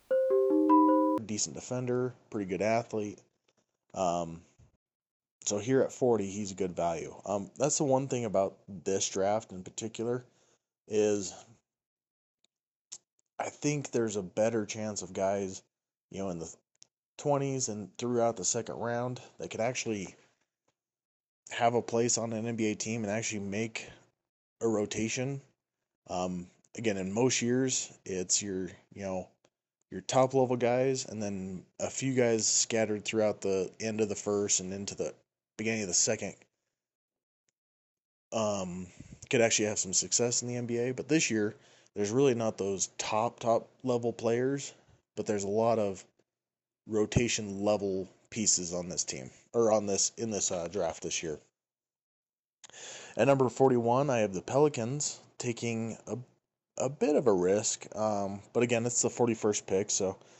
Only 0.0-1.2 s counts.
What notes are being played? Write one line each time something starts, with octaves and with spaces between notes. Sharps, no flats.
C5
G4
D#4
D#4 B5
C5